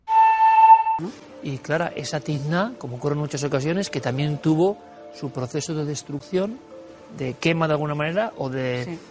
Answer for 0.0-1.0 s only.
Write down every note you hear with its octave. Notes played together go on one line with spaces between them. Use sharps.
A5